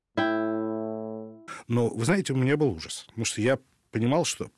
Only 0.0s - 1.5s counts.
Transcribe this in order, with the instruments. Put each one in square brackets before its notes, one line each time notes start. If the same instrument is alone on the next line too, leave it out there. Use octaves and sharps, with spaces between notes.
[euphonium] A2 [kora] E4 G5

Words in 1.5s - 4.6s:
Но, вы знаете, у меня был ужас. Потому что я понимал, что...